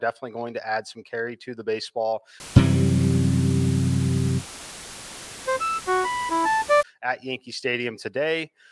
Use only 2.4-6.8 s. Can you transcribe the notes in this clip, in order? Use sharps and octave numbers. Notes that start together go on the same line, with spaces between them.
F#2 C3 E3 G3
C5
E6
F#4
B5
E4
A5
D5